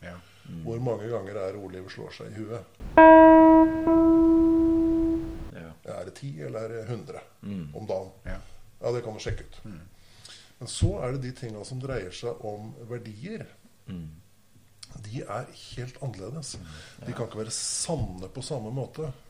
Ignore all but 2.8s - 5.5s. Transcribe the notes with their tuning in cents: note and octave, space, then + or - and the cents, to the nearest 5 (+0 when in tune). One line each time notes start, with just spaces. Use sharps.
E4 -45
E4 -10